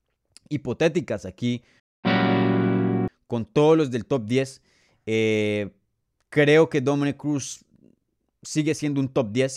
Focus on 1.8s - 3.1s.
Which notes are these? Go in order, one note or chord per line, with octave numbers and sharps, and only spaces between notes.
A#2 F#3 G3 C#4 E4 F#4